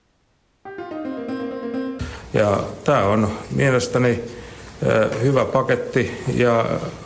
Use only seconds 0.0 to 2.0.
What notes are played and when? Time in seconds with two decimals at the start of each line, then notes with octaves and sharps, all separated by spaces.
0.65 G4
0.78 F4
0.91 D#4
1.05 C4
1.17 A#3
1.28 C4
1.40 A#3
1.51 C4
1.63 A#3
1.74 C4